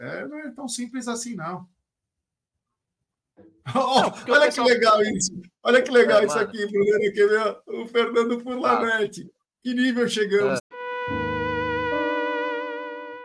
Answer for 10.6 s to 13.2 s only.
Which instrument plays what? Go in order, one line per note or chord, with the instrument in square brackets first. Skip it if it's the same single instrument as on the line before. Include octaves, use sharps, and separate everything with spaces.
[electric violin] B4
[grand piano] G#1 D#2
D4 D#4